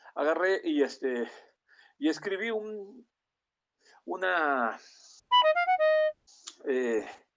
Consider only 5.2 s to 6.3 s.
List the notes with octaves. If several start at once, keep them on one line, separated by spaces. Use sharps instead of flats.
B5
D#5
F5
F#5
D#5